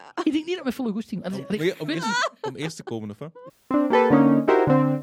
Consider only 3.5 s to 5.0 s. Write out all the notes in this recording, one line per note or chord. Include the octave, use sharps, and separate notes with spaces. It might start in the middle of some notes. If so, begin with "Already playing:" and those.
C4 D4
A#3 G4 A4 B4
D3 A#3 C#4 D#4
D#4 E4 F#4 G4 A#4 C5
D3 C4